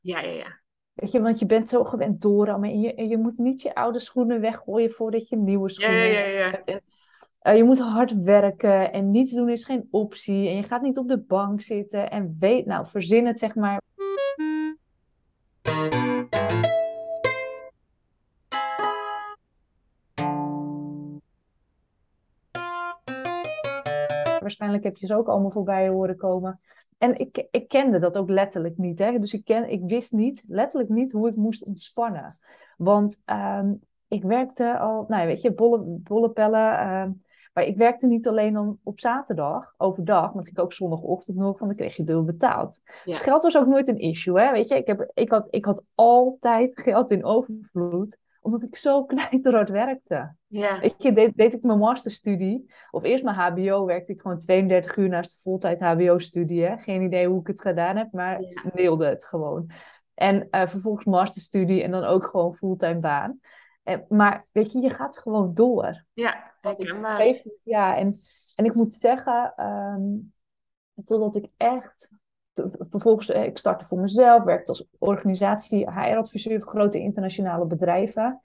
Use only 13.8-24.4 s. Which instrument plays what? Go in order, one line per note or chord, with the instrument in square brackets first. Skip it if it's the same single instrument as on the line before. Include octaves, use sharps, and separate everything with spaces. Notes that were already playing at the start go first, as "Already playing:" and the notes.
[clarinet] G4
C#5
D#4
[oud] D#3 G3
B2 D4
G2 G#3 E5
A2 F3
E5
C5
[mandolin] C4 E4 G#5
[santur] G#4 B5
[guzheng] D3 F3
[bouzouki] F4
C4
F4
D#5
C#4
D3
D3
E4